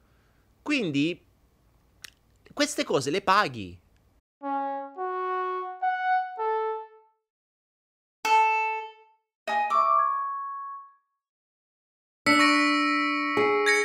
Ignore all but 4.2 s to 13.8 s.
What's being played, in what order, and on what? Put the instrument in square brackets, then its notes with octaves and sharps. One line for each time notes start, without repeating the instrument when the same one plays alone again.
[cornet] C#4
F#4
F#5
A4
[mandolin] A4
[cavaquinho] D#5 G#5
[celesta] E5 C#6 E6 [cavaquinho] D6
[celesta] C#6 G#6
[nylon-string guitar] D4 [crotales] E6 B6 C#7
[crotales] C#6 A#6 D7
[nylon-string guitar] G#4
[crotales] G#6 A#6 C#7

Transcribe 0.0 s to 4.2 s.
Quindi, queste cose le paghi.